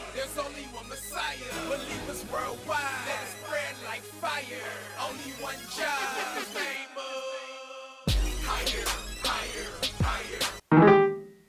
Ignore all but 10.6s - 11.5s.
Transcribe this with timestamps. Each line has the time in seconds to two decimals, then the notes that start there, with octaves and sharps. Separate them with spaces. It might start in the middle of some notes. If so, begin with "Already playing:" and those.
10.72 D#3
10.77 E3
10.82 G#3
10.87 G4